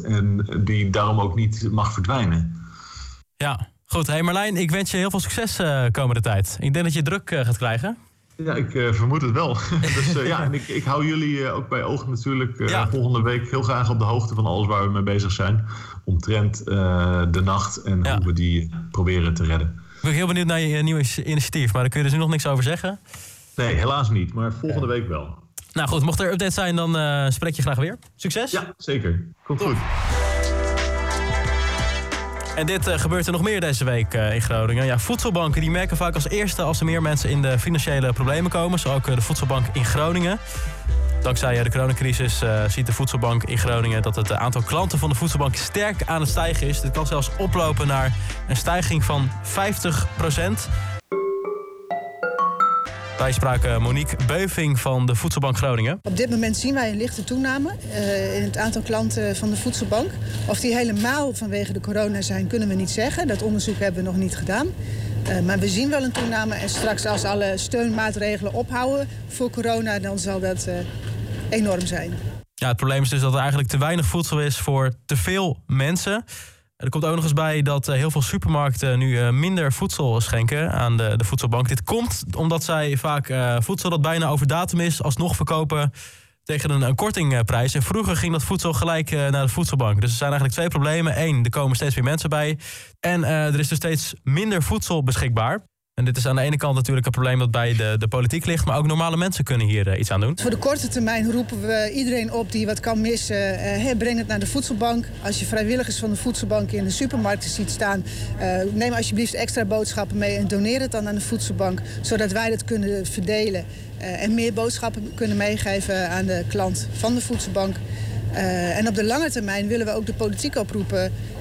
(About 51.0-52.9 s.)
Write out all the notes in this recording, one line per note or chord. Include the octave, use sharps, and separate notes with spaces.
G4
G#4
F5
B4
C#6
E6